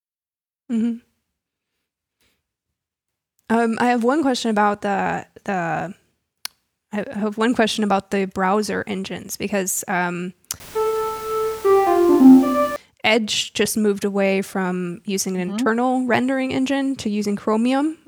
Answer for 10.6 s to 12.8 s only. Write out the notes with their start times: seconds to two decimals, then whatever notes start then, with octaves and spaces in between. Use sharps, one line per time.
10.75 A4
11.64 G4
11.87 F4
12.09 D4
12.20 C4
12.43 D5
12.54 D5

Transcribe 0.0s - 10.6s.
hmm Um, I have one question about the the. I have one question about the browser engines because um,